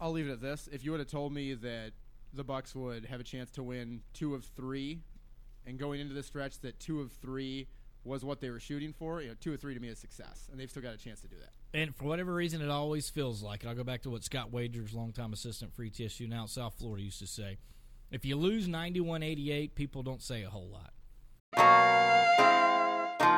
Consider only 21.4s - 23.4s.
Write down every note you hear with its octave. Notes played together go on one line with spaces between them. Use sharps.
B2 F#3 A#3 F5
G#3 C4 E4
F3 A#3 D#4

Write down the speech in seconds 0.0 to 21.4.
I'll leave it at this. If you would have told me that the Bucks would have a chance to win two of three, and going into the stretch that two of three was what they were shooting for, you know, two of three to me is success, and they've still got a chance to do that. And for whatever reason, it always feels like, and I'll go back to what Scott Wagers, longtime assistant for ETSU, now South Florida, used to say if you lose 91 88, people don't say a whole lot.